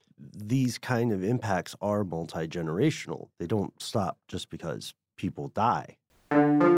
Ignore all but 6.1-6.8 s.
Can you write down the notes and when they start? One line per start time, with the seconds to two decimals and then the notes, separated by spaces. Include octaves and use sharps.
6.31 D3
6.60 F3